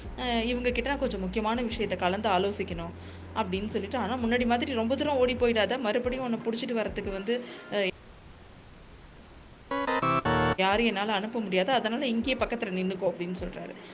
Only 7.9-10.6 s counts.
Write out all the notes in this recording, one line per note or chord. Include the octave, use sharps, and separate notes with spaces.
C#4 B4
C4 A#4 B4 D#5 A5
C3 E3 C#6 D6 E6
D#2 A#2 A4 C#5 F#5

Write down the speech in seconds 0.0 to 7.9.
இவங்க கிட்ட நான் கொஞ்சம் முக்கியமான விஷயத்தை கலந்து ஆலோசிக்கணும் அப்படின்னு சொல்லிட்டு ஆனால் முன்னாடி மாதிரி ரொம்ப தூரம் ஓடி போயிடாத மறுபடியும் உன்னை பிடிச்சிட்டு வரத்துக்கு வந்து யாரும்